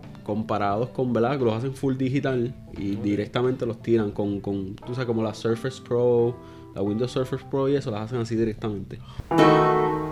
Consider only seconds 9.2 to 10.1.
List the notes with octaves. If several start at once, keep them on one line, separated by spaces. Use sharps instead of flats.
E3
D#3 A3 D#4 F#4 A4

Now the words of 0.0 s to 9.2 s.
comparados con, ¿verdad? Que los hacen full digital y directamente los tiran con, con, tú sabes, como la Surface Pro, la Windows Surface Pro y eso, las hacen así directamente.